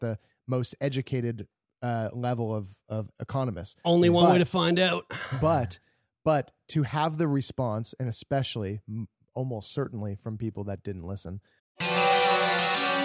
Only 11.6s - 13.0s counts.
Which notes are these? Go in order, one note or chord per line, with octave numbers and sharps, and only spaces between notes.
F3 F#4 B4 D5 G5
F#3
G3
F#3
F3
F#3
G3 C#4 F#4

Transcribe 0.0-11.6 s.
the most educated uh, level of of economists. Only one way to find out. but but to have the response and especially m- almost certainly from people that didn't listen